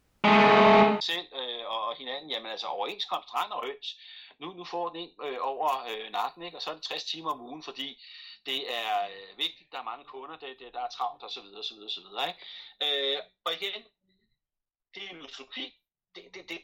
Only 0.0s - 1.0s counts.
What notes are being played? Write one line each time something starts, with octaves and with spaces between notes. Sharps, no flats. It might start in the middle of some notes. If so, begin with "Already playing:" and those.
G#3 A3